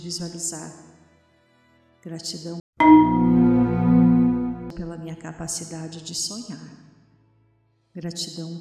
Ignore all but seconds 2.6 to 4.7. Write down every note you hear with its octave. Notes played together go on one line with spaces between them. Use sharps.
A#1 F3 B3 D#4